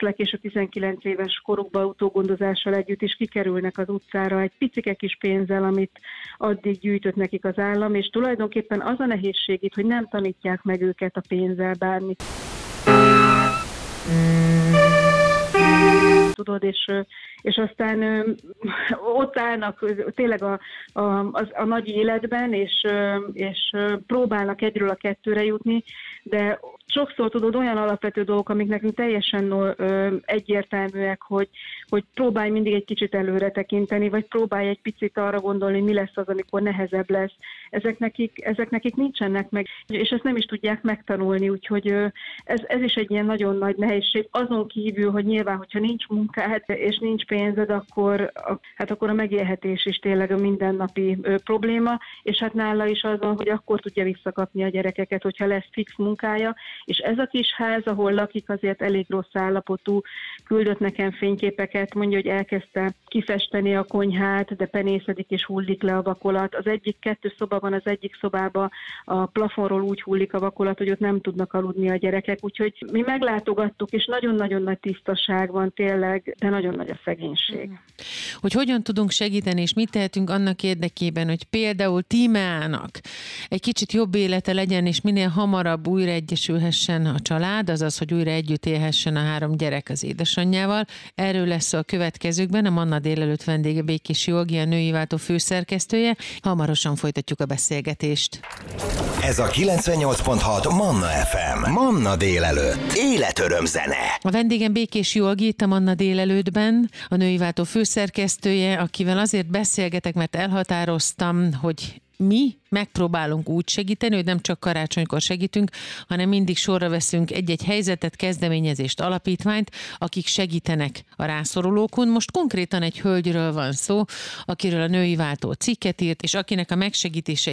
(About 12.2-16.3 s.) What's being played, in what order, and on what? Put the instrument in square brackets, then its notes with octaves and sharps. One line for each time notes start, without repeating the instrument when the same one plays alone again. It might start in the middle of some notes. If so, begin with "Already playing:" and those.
[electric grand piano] C3 G#3 G#4 [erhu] E6
[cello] E3
[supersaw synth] D5
[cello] F3 D#4 [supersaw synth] G4 D#7